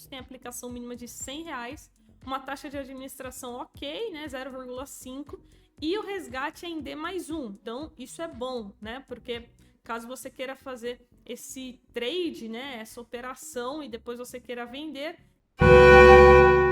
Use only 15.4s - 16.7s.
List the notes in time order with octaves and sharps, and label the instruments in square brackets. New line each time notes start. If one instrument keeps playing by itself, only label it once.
[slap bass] C#2 E3 A3 [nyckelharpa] F#4 [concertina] B4 [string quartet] G5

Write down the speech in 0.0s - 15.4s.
tem aplicação mínima de 100 reais uma taxa de administração ok, né, 0,5, e o resgate é em D mais um. Então, isso é bom, né? Porque caso você queira fazer esse trade, né, essa operação e depois você queira vender